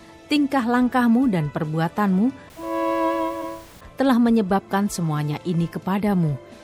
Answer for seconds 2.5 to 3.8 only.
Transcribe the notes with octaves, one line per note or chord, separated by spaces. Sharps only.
E4 C#5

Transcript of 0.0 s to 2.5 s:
tingkah langkahmu dan perbuatanmu